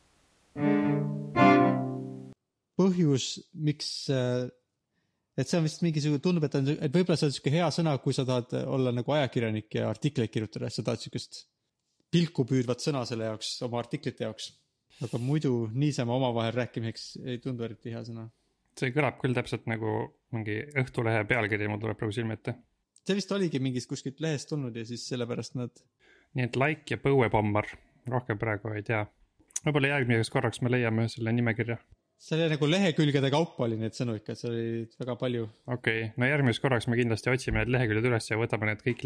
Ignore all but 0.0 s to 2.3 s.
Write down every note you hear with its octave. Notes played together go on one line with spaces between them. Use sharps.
D3 G#3
C3 G3 D4 F4